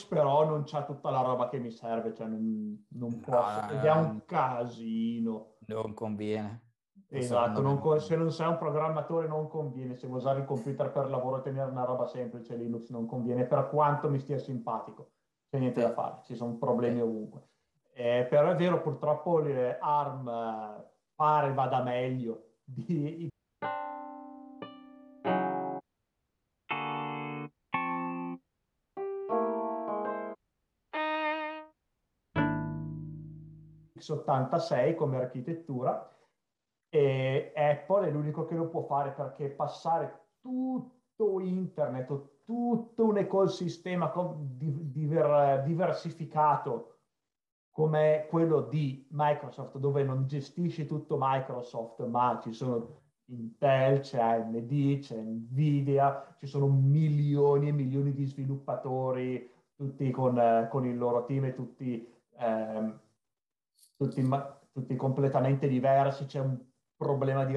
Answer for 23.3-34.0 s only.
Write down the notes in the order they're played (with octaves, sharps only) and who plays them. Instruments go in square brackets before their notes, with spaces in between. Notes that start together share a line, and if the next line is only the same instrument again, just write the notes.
[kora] C4 D4
D5
C#3 E3 F#3 D#4
[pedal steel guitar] D3 A#3 F#4 G#4 A4
F3 C4 G5 A5 C#6
[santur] G4
A3 A#3 E4
G#3
C5 E5
[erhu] D#4
[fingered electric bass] G#1 D#3 A#3 [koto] D4 E4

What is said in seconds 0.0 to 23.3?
però non c'ha tutta la roba che mi serve, cioè non, non posso, no, ed è un casino. Non conviene. Esatto, non, se non sei un programmatore non conviene, se vuoi usare il computer per lavoro e tenere una roba semplice Linux non conviene, per quanto mi stia simpatico c'è niente da fare, ci sono problemi ovunque. Eh, però è vero, purtroppo ARM eh, pare vada meglio di